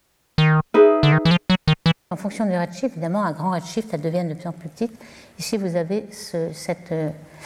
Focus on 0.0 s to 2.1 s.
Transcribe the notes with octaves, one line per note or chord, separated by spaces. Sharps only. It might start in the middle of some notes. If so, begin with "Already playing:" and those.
D#3
D#4 G#4 B4 E5
D3
D#3
E3
F3
F#3
D#3
E3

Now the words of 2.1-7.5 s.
en fonction du redshift, évidemment, un grand redshift, elles deviennent de plus en plus petites. Ici, vous avez cette euh,